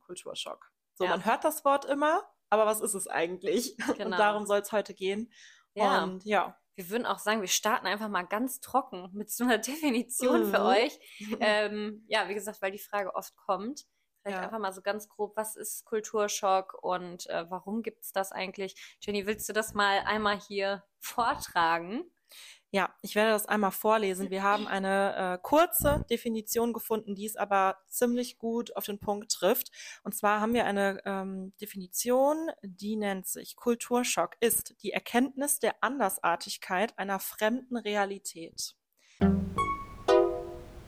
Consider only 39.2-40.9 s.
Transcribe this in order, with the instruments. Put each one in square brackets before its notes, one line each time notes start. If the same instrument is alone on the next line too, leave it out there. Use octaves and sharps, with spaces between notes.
[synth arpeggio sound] F2 G3
G#1 C#6
F4 G4 B4 D#5